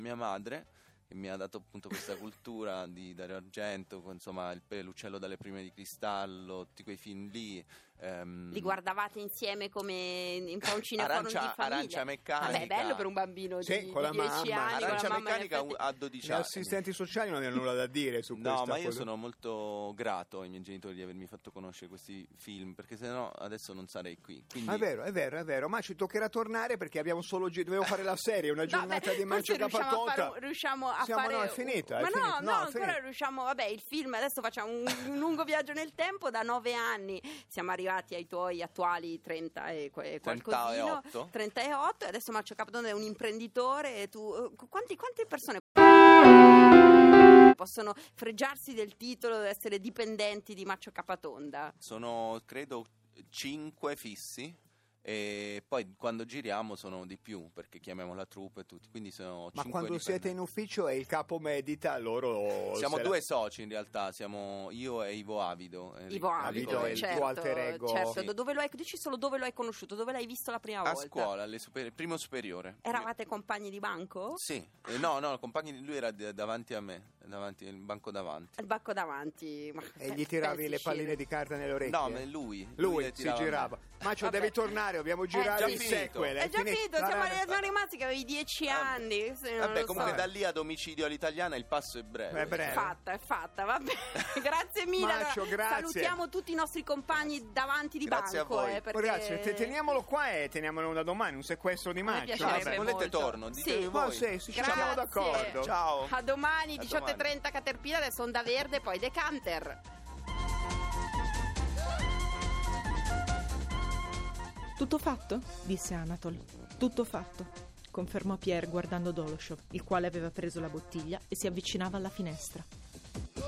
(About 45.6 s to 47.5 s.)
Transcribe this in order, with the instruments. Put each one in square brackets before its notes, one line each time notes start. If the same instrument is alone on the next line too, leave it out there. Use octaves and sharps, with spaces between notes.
[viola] E4 [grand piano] G4
[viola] B3 [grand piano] F#4
[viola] C4 [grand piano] F4
[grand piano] G4
F#4